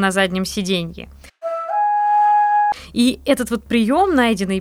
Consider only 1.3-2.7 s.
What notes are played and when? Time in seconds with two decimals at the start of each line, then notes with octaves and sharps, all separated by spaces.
1.43 E5
1.69 G#5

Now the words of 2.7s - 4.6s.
И этот вот прием, найденный